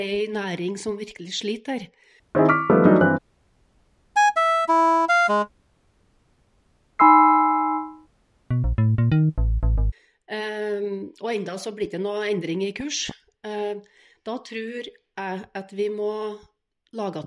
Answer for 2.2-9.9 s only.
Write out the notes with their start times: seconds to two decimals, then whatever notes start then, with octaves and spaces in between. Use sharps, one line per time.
2.35 D#3 C4 E4 G#4
2.48 C#6 D6 F6 B6
2.70 D#3 F3 G3 A3 B3
2.85 E3 F#3 G3 A3 D4 D#4
3.01 G2 E3 C4 F#6
4.16 G#5
4.36 E5
4.69 E4
5.09 F5
5.29 G#3
6.99 D#4 G#5 B5 C6 E6 C7
8.51 B2
8.64 A#1
8.78 A2
8.98 A#2
9.12 D#3
9.38 A1
9.63 A1
9.78 G#1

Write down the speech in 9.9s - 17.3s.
Eh, og enda så blir det noe endring i kurs. Da tror jeg at vi må laga